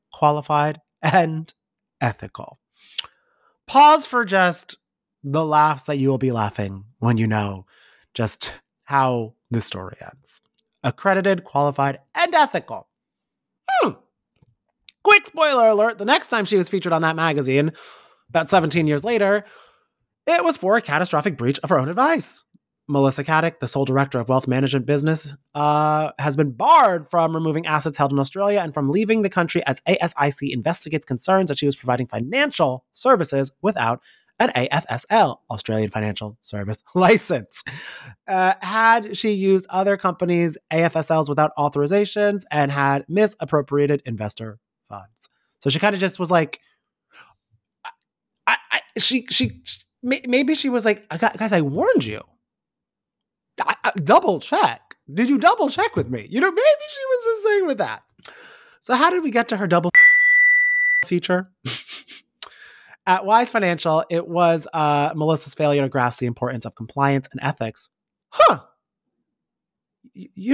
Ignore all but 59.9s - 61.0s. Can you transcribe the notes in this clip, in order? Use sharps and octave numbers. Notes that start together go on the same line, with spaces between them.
B6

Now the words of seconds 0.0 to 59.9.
qualified, and ethical. Pause for just the laughs that you will be laughing when you know just how the story ends. Accredited, qualified, and ethical. Hmm. Quick spoiler alert the next time she was featured on that magazine, about 17 years later, it was for a catastrophic breach of her own advice. Melissa Caddick, the sole director of wealth management business, uh, has been barred from removing assets held in Australia and from leaving the country as ASIC investigates concerns that she was providing financial services without an AFSL, Australian Financial Service License. Uh, had she used other companies' AFSLs without authorizations and had misappropriated investor funds. So she kind of just was like, I, I, she, she, maybe she was like, guys, I warned you. I, I, double check. Did you double check with me? You know, maybe she was just saying with that. So how did we get to her double